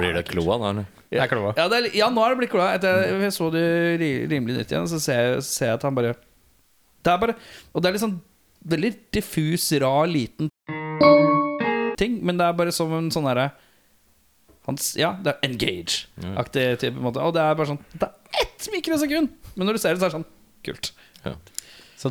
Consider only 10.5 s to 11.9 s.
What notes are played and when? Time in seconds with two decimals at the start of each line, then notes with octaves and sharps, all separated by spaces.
10.69 D#3
11.01 D4 C#6
11.60 A#3 G#4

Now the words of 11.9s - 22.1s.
ting, men det er bare som en sånn herre hans, Ja, det er engage-aktig type måte. Og det er bare sånn Det er ett mikrosekund! Men når du ser det, så er det sånn kult. Så